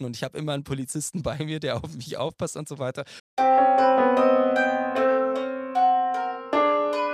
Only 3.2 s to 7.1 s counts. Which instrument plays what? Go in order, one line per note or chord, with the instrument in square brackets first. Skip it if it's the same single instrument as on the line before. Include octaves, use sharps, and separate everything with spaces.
[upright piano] C4 [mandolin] G4
[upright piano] C#4
[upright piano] C4 [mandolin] B4
[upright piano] B3
[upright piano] C4 [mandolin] D#5
[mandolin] G5
[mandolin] A3 [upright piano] C4
[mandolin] C#4
F#4
A#4
[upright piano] D4 [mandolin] G#4
[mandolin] B4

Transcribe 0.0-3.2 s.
und ich habe immer einen Polizisten bei mir, der auf mich aufpasst und so weiter.